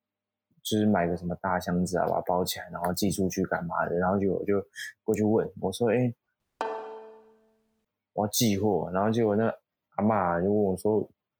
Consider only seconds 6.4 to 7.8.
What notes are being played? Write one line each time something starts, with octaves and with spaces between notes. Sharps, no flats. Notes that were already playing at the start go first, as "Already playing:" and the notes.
A3